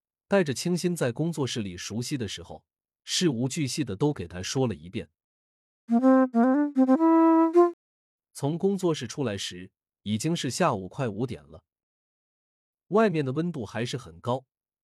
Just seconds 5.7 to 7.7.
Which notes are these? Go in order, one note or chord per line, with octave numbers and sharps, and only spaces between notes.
A#3
C4
A#3
C4
D4
C4
C4
E4
F4